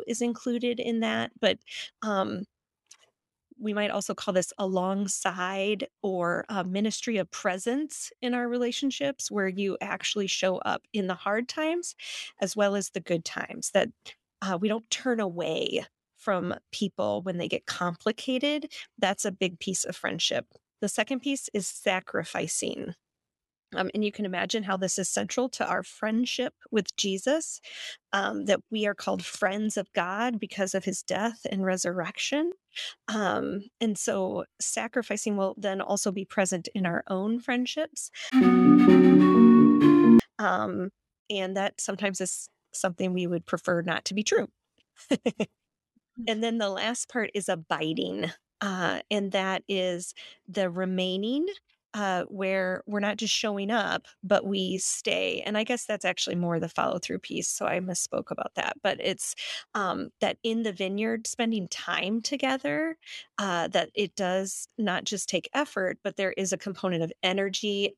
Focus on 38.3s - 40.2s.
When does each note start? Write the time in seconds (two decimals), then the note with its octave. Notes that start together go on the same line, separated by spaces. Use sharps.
38.32 C4
38.41 F#3 B3
38.64 D3
38.78 B3
38.87 F#3 C4
39.03 C4
39.11 D3
39.19 F#4
39.34 A#3
39.58 D3
39.81 D3 F4
40.04 A#3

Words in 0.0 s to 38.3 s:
is included in that but um, we might also call this alongside or a ministry of presence in our relationships where you actually show up in the hard times as well as the good times that uh, we don't turn away from people when they get complicated. That's a big piece of friendship. The second piece is sacrificing. Um, and you can imagine how this is central to our friendship with Jesus, um, that we are called friends of God because of his death and resurrection. Um, and so sacrificing will then also be present in our own friendships.